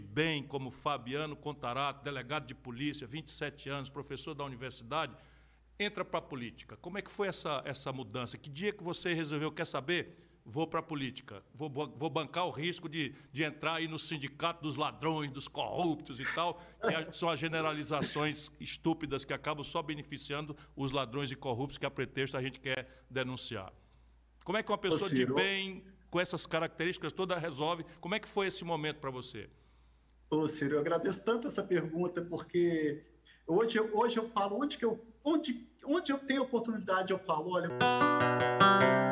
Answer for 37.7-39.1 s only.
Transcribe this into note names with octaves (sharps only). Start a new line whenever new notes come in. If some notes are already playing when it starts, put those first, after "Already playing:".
Already playing: B2
B3
D4
B2
B2
G3
C3